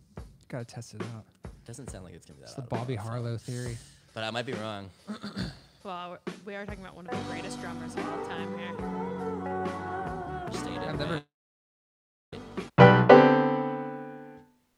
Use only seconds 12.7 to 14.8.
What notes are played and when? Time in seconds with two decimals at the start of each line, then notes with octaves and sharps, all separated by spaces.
12.78 B1 G3 B4 G5 F#6
13.09 D3 B3 C4 G4 B4